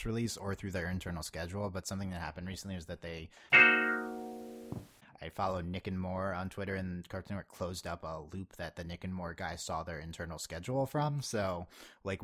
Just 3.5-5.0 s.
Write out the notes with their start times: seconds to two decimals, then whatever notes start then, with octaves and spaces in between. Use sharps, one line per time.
3.52 A#3 D#4 F#4 C5 F5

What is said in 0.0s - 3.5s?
release or through their internal schedule. But something that happened recently is that they